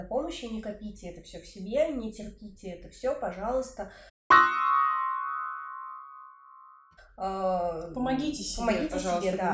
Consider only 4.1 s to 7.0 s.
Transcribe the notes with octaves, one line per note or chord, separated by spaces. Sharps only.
C6 C#6 D#6 E6 F#6 A#6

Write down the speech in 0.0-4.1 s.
помощью, не копите это все в себе, не терпите это все, пожалуйста,